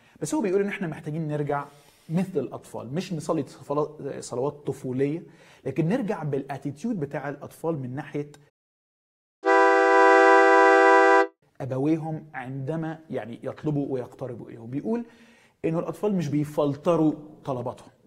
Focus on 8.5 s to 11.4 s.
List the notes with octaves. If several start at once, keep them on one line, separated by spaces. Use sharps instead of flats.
E4 G4 B4